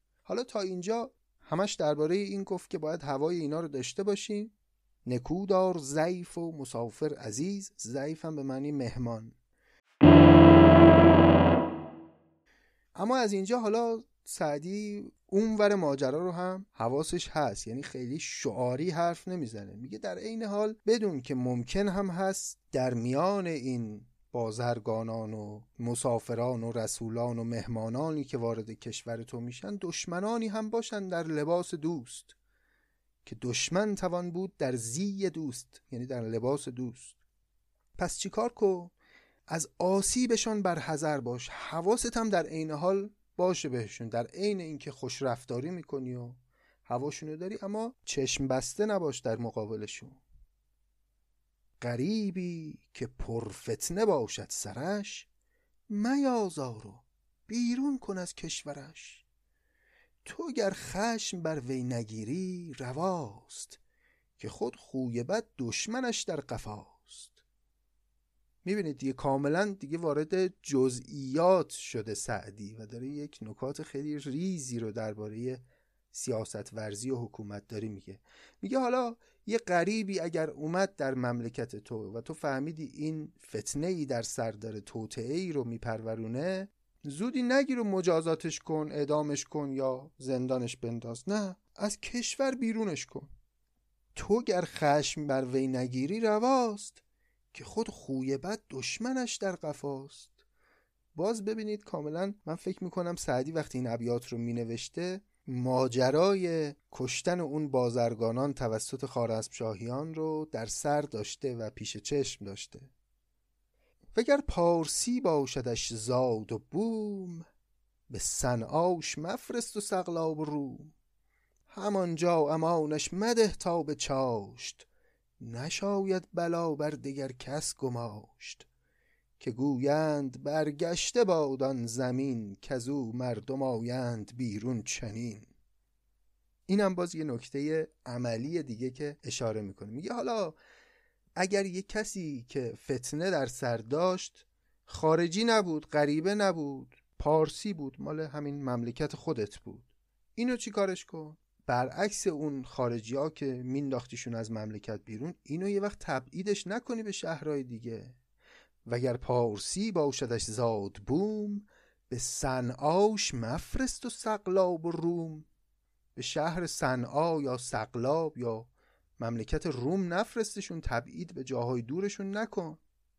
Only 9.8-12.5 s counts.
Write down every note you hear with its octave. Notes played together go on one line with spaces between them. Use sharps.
F2 D#3 D4 E4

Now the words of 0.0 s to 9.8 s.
حالا تا اینجا همش درباره این گفت که باید هوای اینا رو داشته باشیم. نکودار ضعیف و مسافر عزیز ضعیف هم به معنی مهمان.